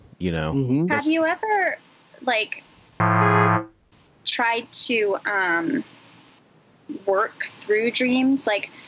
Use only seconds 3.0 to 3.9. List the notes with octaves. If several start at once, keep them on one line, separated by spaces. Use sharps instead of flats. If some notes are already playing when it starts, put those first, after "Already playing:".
Already playing: A2 F3
G#4